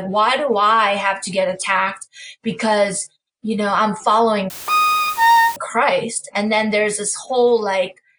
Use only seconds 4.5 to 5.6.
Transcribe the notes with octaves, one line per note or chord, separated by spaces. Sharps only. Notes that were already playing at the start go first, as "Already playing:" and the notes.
D#6
A#5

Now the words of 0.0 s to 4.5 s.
why do I have to get attacked because you know, I'm following